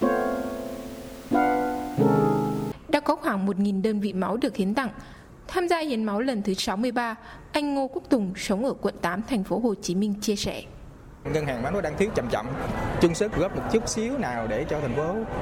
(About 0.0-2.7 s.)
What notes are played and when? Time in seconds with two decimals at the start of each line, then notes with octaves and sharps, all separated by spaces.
0.01 A3 B3 C4 F4 C5 C#5
1.31 B3 D4 F4 B4 F5 F#5
1.97 C3 D#3 G#3 C#4 A4 A#4
2.13 D#3 G#4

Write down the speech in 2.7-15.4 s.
đã có khoảng 1.000 đơn vị máu được hiến tặng. Tham gia hiến máu lần thứ 63, anh Ngô Quốc Tùng sống ở quận 8 thành phố Hồ Chí Minh chia sẻ. Ngân hàng máu nó đang thiếu chậm chậm, chung sức góp một chút xíu nào để cho thành phố.